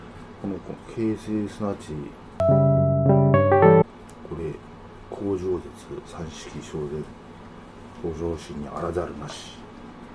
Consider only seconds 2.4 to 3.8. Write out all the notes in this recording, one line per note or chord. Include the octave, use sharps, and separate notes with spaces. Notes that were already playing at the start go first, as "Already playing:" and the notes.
Already playing: F#2 E5
C#3 G3
F#2
C#3 G3
G2 C#5
G4
E3 G3 A4